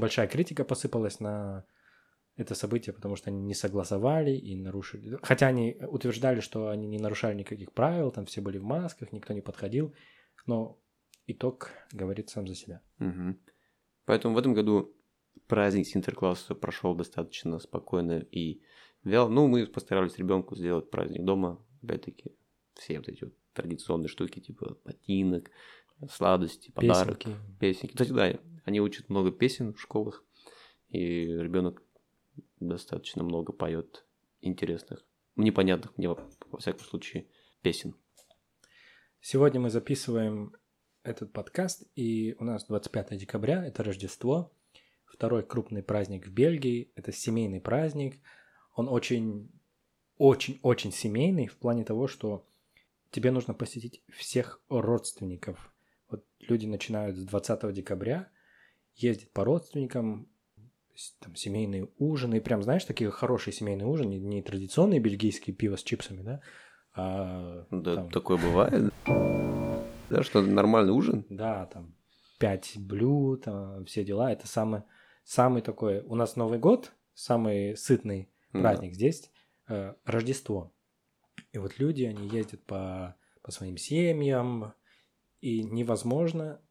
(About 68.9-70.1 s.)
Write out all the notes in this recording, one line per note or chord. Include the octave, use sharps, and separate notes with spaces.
F#1 C#2 D4 D7